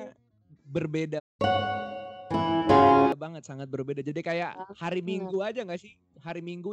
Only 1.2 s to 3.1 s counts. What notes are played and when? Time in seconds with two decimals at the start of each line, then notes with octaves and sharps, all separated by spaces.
1.41 C#5 F#5
2.30 E3 E4
2.69 C#3 C#4 F4 F#4 G#4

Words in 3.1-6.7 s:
banget, sangat berbeda. Jadi kayak hari Banget. Minggu aja gak sih? Hari Minggu